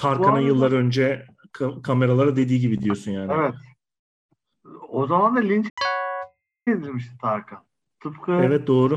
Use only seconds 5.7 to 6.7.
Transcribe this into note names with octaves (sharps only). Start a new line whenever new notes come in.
C#5 F#5 B5